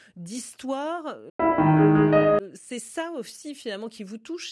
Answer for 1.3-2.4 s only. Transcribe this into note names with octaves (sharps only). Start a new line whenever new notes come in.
E4
D#3
G#3
G#3
D#5